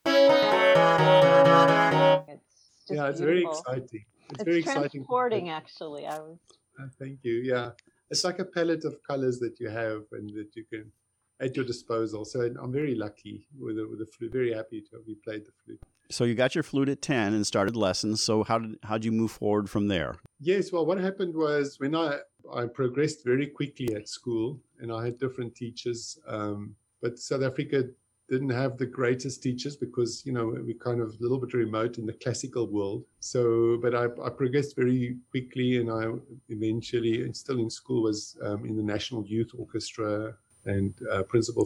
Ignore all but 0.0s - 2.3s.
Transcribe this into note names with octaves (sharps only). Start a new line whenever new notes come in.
C#4 E4
B3 D#4
G#3
F#3 A3
E3 G#3
D#3 F#3
C#3 E3
C#3 E3
E3 G#3
D#3 F#3